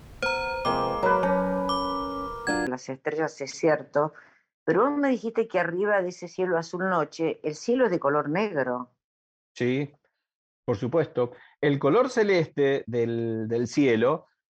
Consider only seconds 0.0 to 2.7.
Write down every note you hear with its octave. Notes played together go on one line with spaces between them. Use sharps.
B3 C5 A#5
C3 F3 G#3 A#3 B4 D6
F#3 A#4 B4
F#3 C#4
D6
F#3 D4 F4 G#6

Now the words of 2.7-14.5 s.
las estrellas, es cierto. Pero vos me dijiste que arriba de ese cielo azul noche, el cielo es de color negro. Sí, por supuesto. El color celeste del, cielo